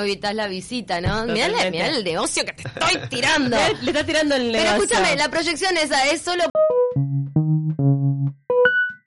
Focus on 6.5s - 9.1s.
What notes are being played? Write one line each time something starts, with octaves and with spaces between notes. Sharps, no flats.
D#5
B4
C#3
D#3
C#3
B4
F#6